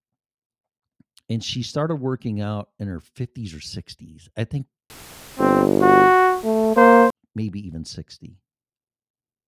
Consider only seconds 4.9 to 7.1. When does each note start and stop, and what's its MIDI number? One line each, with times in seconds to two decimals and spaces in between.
5.39 6.03 31
5.39 5.65 60
5.82 6.40 66
6.44 6.72 57
6.77 7.07 58
6.77 7.07 72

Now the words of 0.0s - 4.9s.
And she started working out in her 50s or 60s. I think